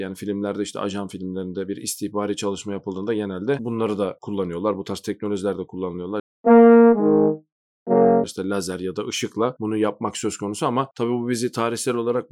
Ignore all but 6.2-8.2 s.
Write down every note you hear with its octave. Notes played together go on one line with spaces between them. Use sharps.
A#3
D#3 G#3
C#3 F#3 A#3